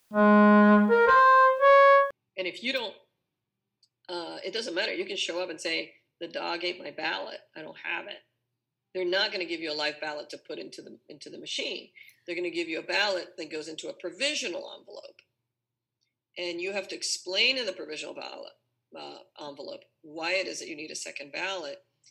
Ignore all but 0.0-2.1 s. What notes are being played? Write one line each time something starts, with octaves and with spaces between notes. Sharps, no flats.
G#3
A#4
C5
C#5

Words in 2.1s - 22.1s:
And if you don't uh, it doesn't matter. You can show up and say, the dog ate my ballot. I don't have it. They're not going to give you a live ballot to put into the into the machine. They're going to give you a ballot that goes into a provisional envelope, and you have to explain in the provisional ballot uh, envelope why it is that you need a second ballot,